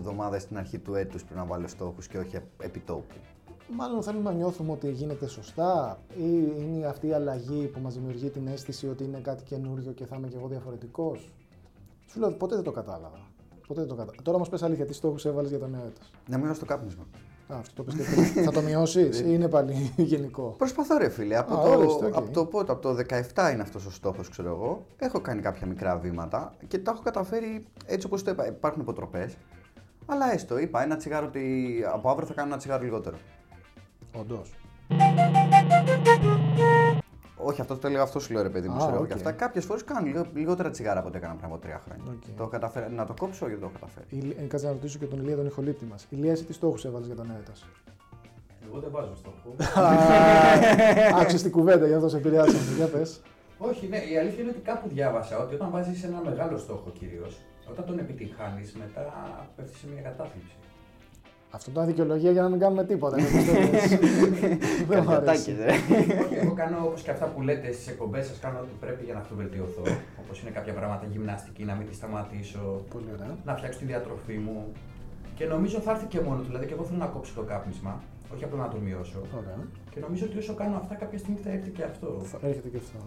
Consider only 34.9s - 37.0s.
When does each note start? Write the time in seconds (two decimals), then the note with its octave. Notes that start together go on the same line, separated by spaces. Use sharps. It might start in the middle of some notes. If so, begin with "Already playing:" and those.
Already playing: D3 F3
35.00 G5
35.18 F5
35.35 G5
35.52 G5
35.70 F5
35.87 C5
36.06 A#4
36.22 C3 D#3 G#4
36.57 A#4